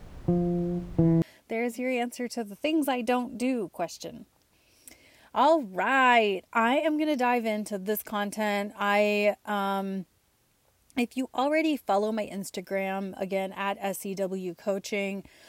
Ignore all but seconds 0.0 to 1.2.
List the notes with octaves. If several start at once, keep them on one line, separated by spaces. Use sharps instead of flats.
F3
E3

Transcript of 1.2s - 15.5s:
there's your answer to the things I don't do question. All right, I am going to dive into this content. I um if you already follow my Instagram again at SEW coaching,